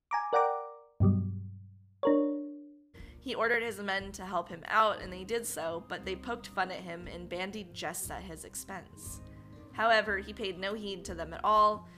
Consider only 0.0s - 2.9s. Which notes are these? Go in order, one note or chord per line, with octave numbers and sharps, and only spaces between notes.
G#5 A#5 D6
A#4 D5 F#5 G5 A#5 D6
G2 B2 F#3 G3
D4 A#4 C#5